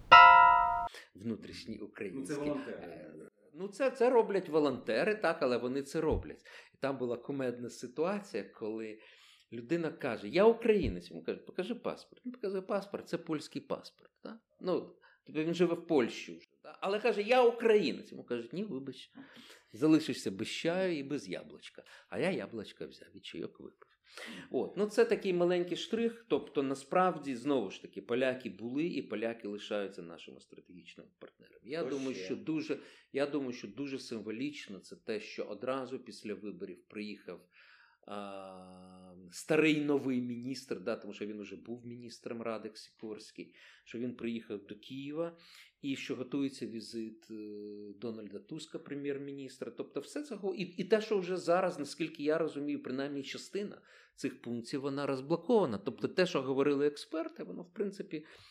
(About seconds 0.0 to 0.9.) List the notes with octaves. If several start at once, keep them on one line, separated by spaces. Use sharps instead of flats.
F5 A#5 B5 D#6 E6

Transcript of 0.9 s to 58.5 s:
внутрішній український. Ну, це волонтери. Ну, це це роблять волонтери, так, але вони це роблять. І там була кумедна ситуація, коли людина каже: Я українець. Він каже, покажи паспорт. Він показує паспорт, це польський паспорт. Так? Ну, Тобто він живе в Польщі вже. Так? Але каже, я українець. Йому кажуть, ні, вибач, залишишся без чаю і без яблучка. А я яблучка взяв і чайок випив. От, ну Це такий маленький штрих. Тобто, насправді, знову ж таки, поляки були і поляки лишаються нашими стратегічними партнерами. Я думаю, ще. що дуже, я думаю, що дуже символічно це те, що одразу після виборів приїхав старий новий міністр, да, тому що він вже був міністром Радик Сікорський, що він приїхав до Києва і що готується візит е, Дональда Туска, прем'єр-міністра. Тобто, все це і, і те, що вже зараз, наскільки я розумію, принаймні частина цих пунктів вона розблокована. Тобто, те, що говорили експерти, воно в принципі.